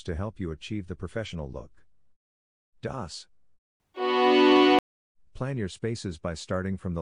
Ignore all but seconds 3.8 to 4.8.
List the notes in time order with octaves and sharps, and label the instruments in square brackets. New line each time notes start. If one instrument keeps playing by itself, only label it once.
[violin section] B3 D4 F#4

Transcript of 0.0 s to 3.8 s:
to help you achieve the professional look. DOS.